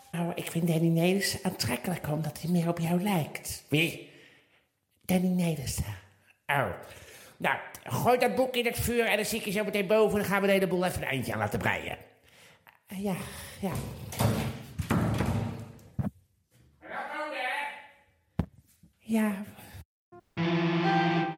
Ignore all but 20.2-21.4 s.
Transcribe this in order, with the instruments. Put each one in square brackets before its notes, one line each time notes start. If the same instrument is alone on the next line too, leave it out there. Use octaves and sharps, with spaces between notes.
[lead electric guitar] E3 F3
[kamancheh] D#4 G4